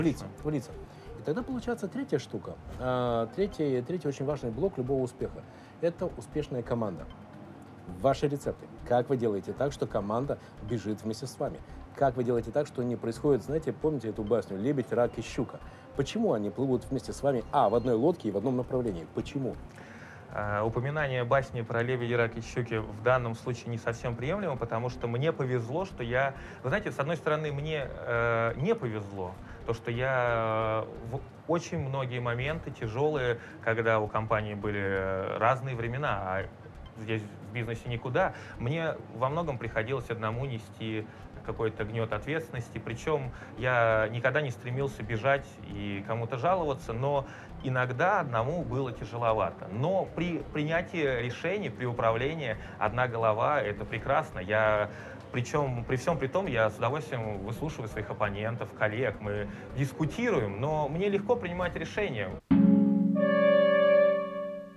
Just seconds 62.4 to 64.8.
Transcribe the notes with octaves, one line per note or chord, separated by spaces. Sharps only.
F#3 G#3 C#4
G3 C#5 D5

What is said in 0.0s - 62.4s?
Влиться, влиться. И тогда получается третья штука, а, третий, третий очень важный блок любого успеха. Это успешная команда ваши рецепты. Как вы делаете так, что команда бежит вместе с вами? Как вы делаете так, что не происходит, знаете, помните эту басню «Лебедь, рак и щука»? Почему они плывут вместе с вами, а, в одной лодке и в одном направлении? Почему? Uh, упоминание басни про лебеди, рак и щуки в данном случае не совсем приемлемо, потому что мне повезло, что я... Вы знаете, с одной стороны, мне э, не повезло, то, что я э, в очень многие моменты тяжелые, когда у компании были э, разные времена, а здесь в бизнесе никуда, мне во многом приходилось одному нести какой-то гнет ответственности. Причем я никогда не стремился бежать и кому-то жаловаться, но иногда одному было тяжеловато. Но при принятии решений, при управлении одна голова— это прекрасно. Я причем при всем при том я с удовольствием выслушиваю своих оппонентов, коллег, мы дискутируем, но мне легко принимать решения.